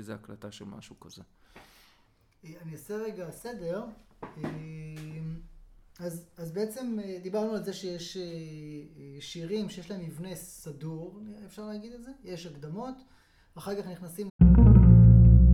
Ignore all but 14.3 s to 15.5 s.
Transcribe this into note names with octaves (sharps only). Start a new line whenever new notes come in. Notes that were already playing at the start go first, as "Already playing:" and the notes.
B1 F3
A#3
A#2 G#3
F#3
A#2 F3
B1
B1